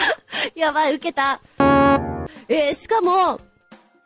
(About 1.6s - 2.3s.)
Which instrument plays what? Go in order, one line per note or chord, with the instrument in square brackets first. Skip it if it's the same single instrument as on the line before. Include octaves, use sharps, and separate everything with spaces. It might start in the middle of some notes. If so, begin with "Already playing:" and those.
Already playing: [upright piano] F1 D#2 C#3 F3 A#3 [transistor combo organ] C#4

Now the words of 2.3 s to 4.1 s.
えー、しかも、